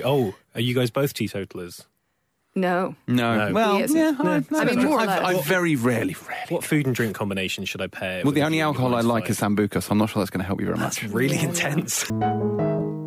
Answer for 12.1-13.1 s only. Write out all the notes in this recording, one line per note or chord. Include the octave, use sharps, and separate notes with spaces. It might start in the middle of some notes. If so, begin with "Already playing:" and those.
Already playing: A2
G#3 F#5
G#3
D#3 E5
D#3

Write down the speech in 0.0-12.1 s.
Oh, are you guys both teetotalers? No. No. No. Well, He isn't. yeah, No. I, I mean, more or I've, less. I've very rarely, rarely. What food and drink combination should I pair? Well, with the only few alcohol I Nice like Five? is Sambuca, so I'm not sure that's going to help you very much. Really intense.